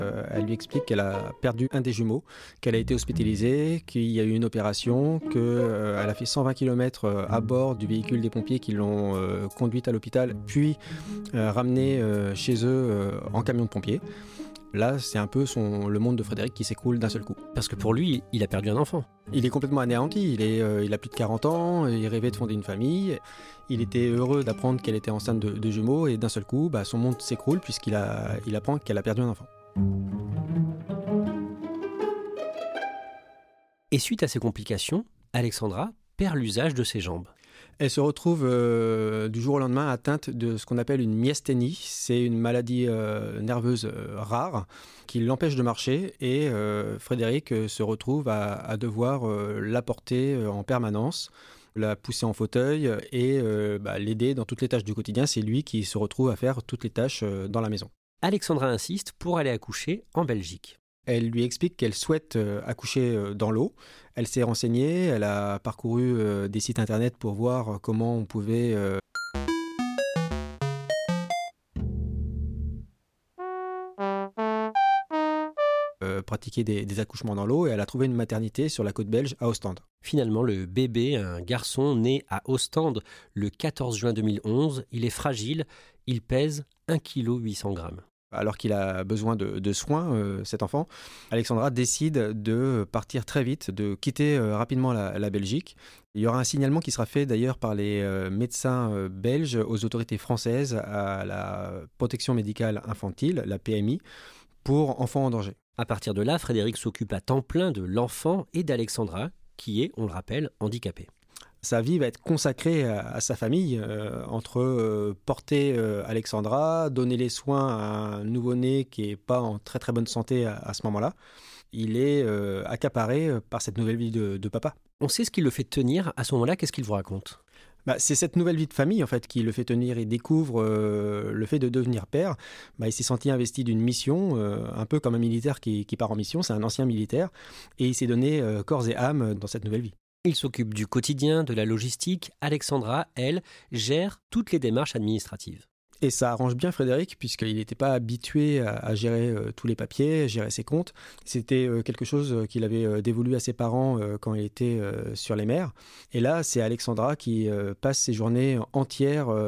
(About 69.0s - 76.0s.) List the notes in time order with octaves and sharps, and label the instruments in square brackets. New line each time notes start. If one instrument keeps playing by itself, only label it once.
[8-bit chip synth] F6
C#2
E4
B3
C#5
E3
D2
C#3
D#5
F3
F5
[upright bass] D#1 D2
[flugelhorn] F#4
G3
A3
G5
D#4
D5